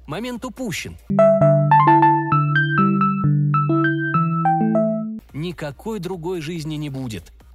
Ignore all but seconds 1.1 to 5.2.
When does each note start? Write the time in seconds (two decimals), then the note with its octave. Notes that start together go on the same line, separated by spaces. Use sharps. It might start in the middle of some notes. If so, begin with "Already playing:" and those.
Already playing: D3 G3
1.19 E5
1.41 D3 E5
1.71 A5
1.80 C6
1.87 E4 A5
2.02 A5
2.32 D3 E6
2.56 G6
2.78 G3 E6
3.01 E6
3.24 D3
3.54 E6
3.69 E4
3.84 G6
4.14 E3 E6
4.45 G5
4.61 A3
4.75 E5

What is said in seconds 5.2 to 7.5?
Никакой другой жизни не будет.